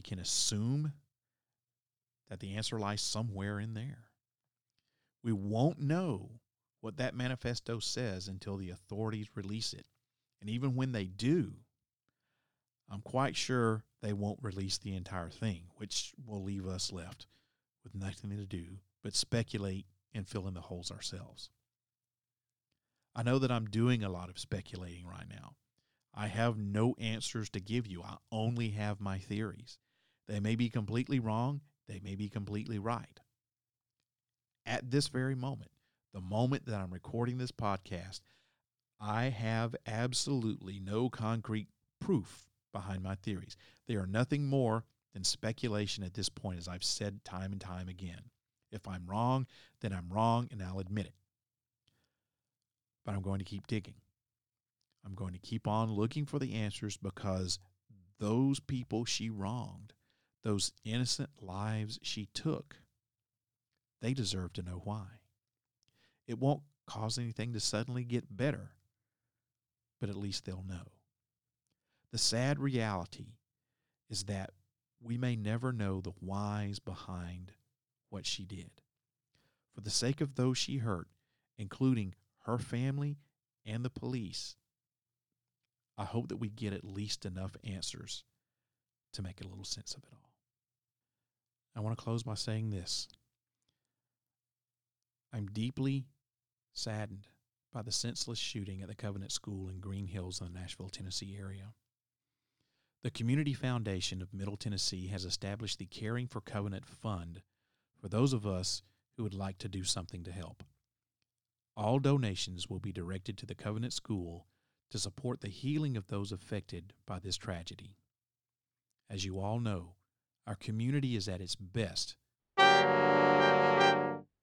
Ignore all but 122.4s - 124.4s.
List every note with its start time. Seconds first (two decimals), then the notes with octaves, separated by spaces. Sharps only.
122.58 G2 D3 F#3 A#3 G4 G5
123.38 G4 G5
123.77 G4 G5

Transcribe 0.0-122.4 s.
can assume that the answer lies somewhere in there. We won't know what that manifesto says until the authorities release it. And even when they do, I'm quite sure they won't release the entire thing, which will leave us left with nothing to do but speculate and fill in the holes ourselves. I know that I'm doing a lot of speculating right now. I have no answers to give you. I only have my theories. They may be completely wrong, they may be completely right. At this very moment, the moment that I'm recording this podcast, I have absolutely no concrete proof behind my theories. They are nothing more than speculation at this point, as I've said time and time again. If I'm wrong, then I'm wrong and I'll admit it. but I'm going to keep digging. I'm going to keep on looking for the answers because those people she wronged, those innocent lives she took, they deserve to know why. It won't cause anything to suddenly get better, but at least they'll know. The sad reality is that we may never know the whys behind what she did. For the sake of those she hurt, including her family and the police, I hope that we get at least enough answers to make a little sense of it all. I want to close by saying this I'm deeply saddened by the senseless shooting at the Covenant School in Green Hills in the Nashville, Tennessee area. The Community Foundation of Middle Tennessee has established the Caring for Covenant Fund for those of us who would like to do something to help. All donations will be directed to the Covenant School to support the healing of those affected by this tragedy. As you all know, our community is at its best